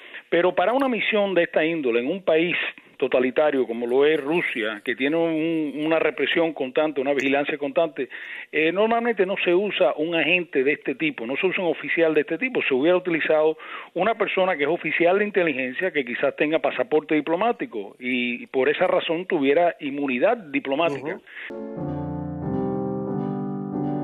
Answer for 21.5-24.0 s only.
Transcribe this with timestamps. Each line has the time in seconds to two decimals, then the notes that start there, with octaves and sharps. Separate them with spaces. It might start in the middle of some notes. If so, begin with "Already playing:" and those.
Already playing: A3 C#4 F4
21.76 F2 D3 F3
22.42 C3 D#3 G3 C4
23.06 D3 G3 B3
23.72 D3 F#3 B3 D4 G4